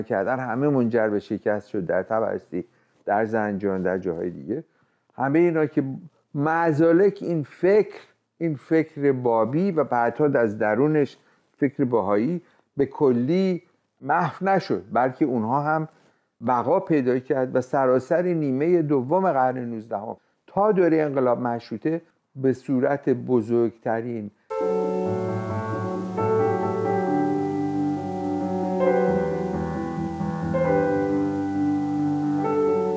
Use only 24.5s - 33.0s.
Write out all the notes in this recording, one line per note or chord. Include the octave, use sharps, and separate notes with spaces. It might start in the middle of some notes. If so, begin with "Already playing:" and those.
Already playing: A4 C5
F#3
F#3
A2
A2
A2
F#3
F#3
A2 A4
F#3 G4
A2 A4
F#3 G4
D3 G4
G2
D3
G2
F#3
G2
F#3
F#3
C5
F#3 G4 B4
E2
F#3
E2
E2
E2
E2
E2
C5
G2 G4 B4
D3
G2
G2
D3
G2
D3
G2
G4
G2 A4
F#3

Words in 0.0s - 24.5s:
کردن همه منجر به شکست شد در تبرستی در زنجان در جاهای دیگه. همه اینا که معزالک این فکر این فکر بابی و بعدها از درونش فکر باهایی به کلی محو نشد بلکه اونها هم بقا پیدا کرد و سراسر نیمه دوم قرن 19 تا دوره انقلاب مشروطه به صورت بزرگترین